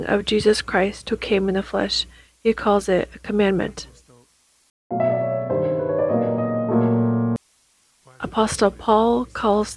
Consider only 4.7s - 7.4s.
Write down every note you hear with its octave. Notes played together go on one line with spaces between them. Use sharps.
B2 F#3 A3 F5
E5
D5
C#5
G2 D#3 G3 C5
B4
C#5
D5
A#2 F#3 A#3 D#5
D#5
A#2 F#3 A3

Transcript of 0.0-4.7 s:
of Jesus Christ who came in the flesh. He calls it a commandment.